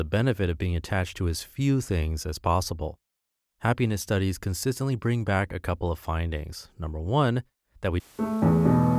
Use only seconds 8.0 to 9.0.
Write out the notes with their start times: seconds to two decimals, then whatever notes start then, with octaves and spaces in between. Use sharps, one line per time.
8.19 A3
8.42 E2
8.65 B2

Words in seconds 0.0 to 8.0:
the benefit of being attached to as few things as possible. Happiness studies consistently bring back a couple of findings. Number one, that we